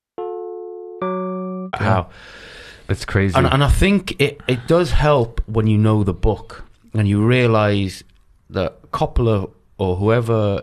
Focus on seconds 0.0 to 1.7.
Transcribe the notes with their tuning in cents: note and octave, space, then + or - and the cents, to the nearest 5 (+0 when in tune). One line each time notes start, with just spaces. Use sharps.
F4 +45 A4 -10
F#3 +0 D6 +0